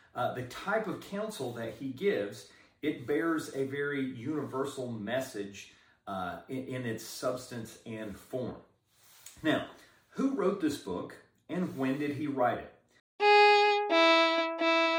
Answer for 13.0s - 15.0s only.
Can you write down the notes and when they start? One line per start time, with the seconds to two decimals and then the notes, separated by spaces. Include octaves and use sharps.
13.21 G#4
13.91 E4
14.60 E4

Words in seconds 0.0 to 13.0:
uh, the type of counsel that he gives, it bears a very universal message uh, in, in its substance and form. Now, who wrote this book and when did he write it?